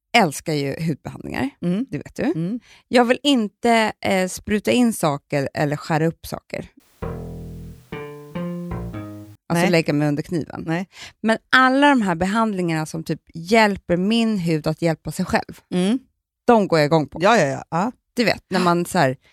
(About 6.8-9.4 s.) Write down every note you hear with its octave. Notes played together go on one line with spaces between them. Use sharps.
E1
D3
F3
A#1
G#2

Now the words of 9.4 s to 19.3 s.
Alltså Nej. lägga mig under kniven. Nej. Men alla de här behandlingarna som typ hjälper min hud att hjälpa sig själv, Mm. de går jag igång på. Ja, ja, ja. ja. Du vet, när man så här,